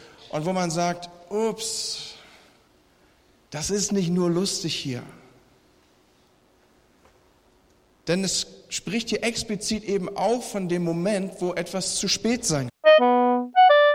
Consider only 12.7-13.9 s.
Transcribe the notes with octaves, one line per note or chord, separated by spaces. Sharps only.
D#5
B3
F#5
D5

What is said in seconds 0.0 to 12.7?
und wo man sagt, ups, das ist nicht nur lustig hier. Denn es spricht hier explizit eben auch von dem Moment, wo etwas zu spät sein